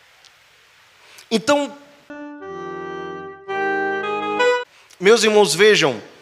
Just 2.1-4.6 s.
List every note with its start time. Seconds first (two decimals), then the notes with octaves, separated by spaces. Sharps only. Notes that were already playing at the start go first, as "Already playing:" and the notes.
Already playing: D4
2.41 F2 D#3 G4
3.48 G#2 D#3 G4
4.02 G#4
4.21 G#4
4.39 B4